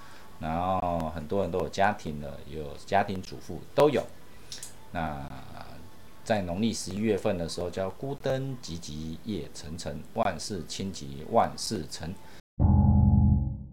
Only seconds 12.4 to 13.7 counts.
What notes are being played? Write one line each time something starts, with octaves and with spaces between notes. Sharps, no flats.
E1 C2 G#2